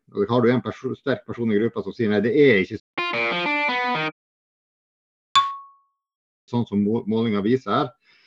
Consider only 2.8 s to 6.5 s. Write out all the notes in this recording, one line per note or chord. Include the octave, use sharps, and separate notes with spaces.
F4
A#2
F3
D4
B3
D#3
C#6